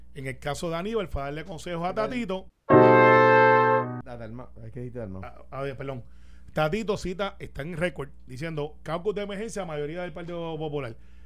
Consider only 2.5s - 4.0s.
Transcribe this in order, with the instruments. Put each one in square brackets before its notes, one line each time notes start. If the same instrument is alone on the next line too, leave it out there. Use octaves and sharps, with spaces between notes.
[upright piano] B2 G3 D#4 F#4 [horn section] A4 C5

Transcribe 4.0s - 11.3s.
Da- Dalma- Hay que decirte Dalmau. A, a ver, perdón. Tatito cita, está en récord, diciendo caucus de emergencia, mayoría del Partido Popular.